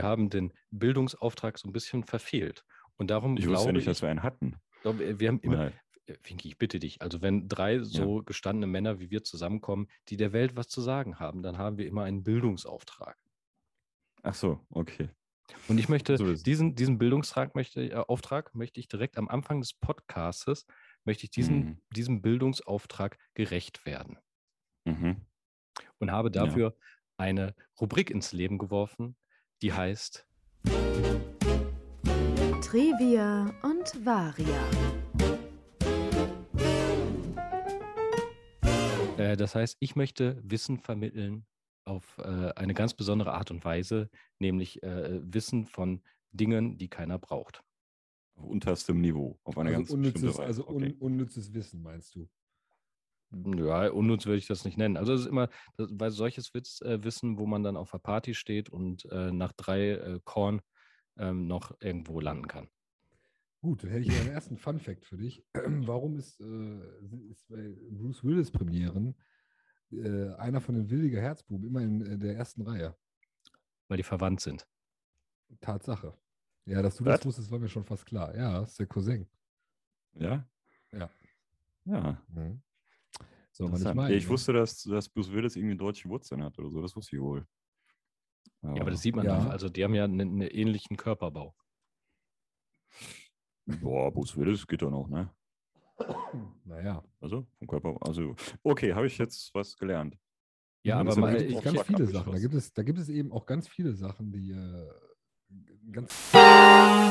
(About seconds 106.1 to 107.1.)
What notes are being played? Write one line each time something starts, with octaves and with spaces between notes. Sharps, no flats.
D3 G#3 G4 A#4 F5 F#5 A#5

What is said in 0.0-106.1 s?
haben den Bildungsauftrag so ein bisschen verfehlt. Und darum ich wusste ja nicht, ich, dass wir einen hatten. Wir haben immer, Finki, ich bitte dich, also wenn drei so ja. gestandene Männer wie wir zusammenkommen, die der Welt was zu sagen haben, dann haben wir immer einen Bildungsauftrag. Ach so, okay. Und ich möchte so diesen, diesen Bildungsauftrag möchte, äh, Auftrag möchte ich direkt am Anfang des Podcastes, möchte ich diesen, mhm. diesem Bildungsauftrag gerecht werden. Mhm. Und habe dafür ja. eine Rubrik ins Leben geworfen, die heißt Trivia und Varia. Äh, das heißt, ich möchte Wissen vermitteln auf äh, eine ganz besondere Art und Weise, nämlich äh, Wissen von Dingen, die keiner braucht. Auf unterstem Niveau, auf eine also ganz unnützes, Weise. Also okay. un unnützes Wissen, meinst du? Ja, unnütz würde ich das nicht nennen. Also es ist immer, das, weil solches Witz, äh, Wissen, wo man dann auf der Party steht und äh, nach drei äh, Korn ähm, noch irgendwo landen kann. Gut, dann hätte ich einen ersten Fun Fact für dich. Warum ist, äh, ist bei Bruce Willis Premieren äh, einer von den Williger Herzbuben immer in äh, der ersten Reihe. Weil die verwandt sind. Tatsache. Ja, dass du Was? das wusstest, war mir schon fast klar. Ja, das ist der Cousin. Ja? Ja. Ja. Mhm. So, ich, meinen, ja, ich ne? wusste, dass, dass Bruce Willis irgendwie deutsche Wurzeln hat oder so. Das wusste ich wohl. Aber ja, aber das sieht man ja. doch. Also, die haben ja einen, einen ähnlichen Körperbau. Boah, Bruce Willis geht doch noch, ne? Naja. Also vom Körper. Also, okay, habe ich jetzt was gelernt. Ja, aber mal, ich ganz viele Sachen. Da gibt, es, da gibt es eben auch ganz viele Sachen, die äh, ganz,